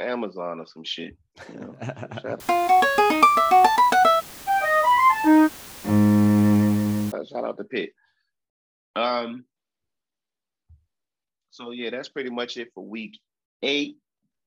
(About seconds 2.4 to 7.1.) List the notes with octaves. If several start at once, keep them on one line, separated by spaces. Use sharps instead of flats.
F4
F#4
C#5
G#4
D#4
D6
E5
F#4
A5
B5
F#5
E5
G5
D#5
B5
C6
A5
D#4
G#2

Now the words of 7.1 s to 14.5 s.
out, shout out to Pitt. Um. So yeah, that's pretty much it for week eight.